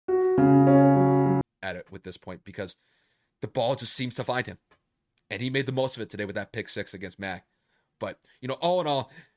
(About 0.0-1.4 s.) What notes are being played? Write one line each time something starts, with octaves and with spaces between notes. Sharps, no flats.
F#4
C#3
C#4
F#3
F#3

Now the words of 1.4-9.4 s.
at it with this point because the ball just seems to find him. And he made the most of it today with that pick six against Mac. But, you know, all in all,